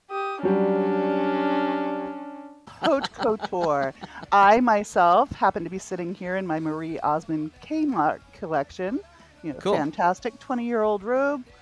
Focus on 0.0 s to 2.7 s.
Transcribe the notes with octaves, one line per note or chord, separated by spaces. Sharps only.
G4 D#6
F#3 G3 C#4 D4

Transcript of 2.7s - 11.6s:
Haute Couture. I myself happen to be sitting here in my Marie Osmond Kmart collection. You know, Cool. fantastic 20 year old robe,